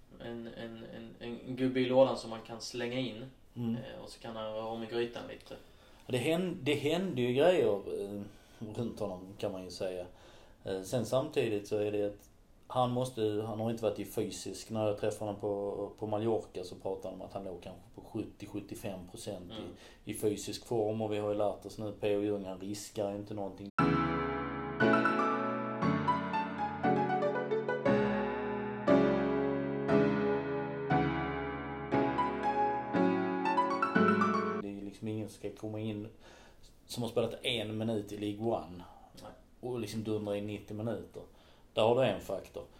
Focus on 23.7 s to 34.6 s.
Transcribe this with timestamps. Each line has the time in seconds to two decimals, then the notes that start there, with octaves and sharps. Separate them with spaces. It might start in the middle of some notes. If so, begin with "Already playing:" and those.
23.78 D2 C#3 E3 B3 E6
24.80 B2 A3 C#4 E4 F#6
24.93 E6
25.05 E6
25.19 D6
25.82 F#2 D3 A3 C#6
26.08 B5
26.33 A5
26.58 G#5
26.83 C#3 F#3 A3 D4 F#5
26.96 G#5
27.09 F#5
27.22 D5
27.35 B4
27.51 A4
27.68 B4
27.85 C#2 B2 G#3 C#5
28.87 C#2 C#3 F#3 C#4 E4 D5
29.88 E2 C#3 G#3 D4 E5
30.90 D2 C#3 E3 F#5
31.92 C#2 B2 G#3 C#4 E4 G#5
32.18 B5
32.43 G#5
32.94 A2 F#3 C#4
33.45 A5
33.57 B5
33.70 C#6
33.82 E6
33.95 G#2 F#3 A3 F#6
34.08 E6
34.21 D6
34.34 C#6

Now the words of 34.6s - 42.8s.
Det är ju liksom ingen som ska komma in som har spelat en minut i League One. Och liksom dundra i 90 minuter. Där har du en faktor.